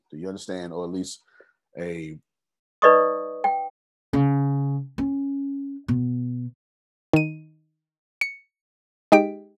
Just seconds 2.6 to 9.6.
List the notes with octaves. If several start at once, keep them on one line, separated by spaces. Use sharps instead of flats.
D#4 B4 D5 D#5 C#6 D#6
G5
C#3
C#4
B2
D#3 D#7
C#7
G#3 D#4 G4 B6 D7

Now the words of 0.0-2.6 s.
Do you understand? Or at least a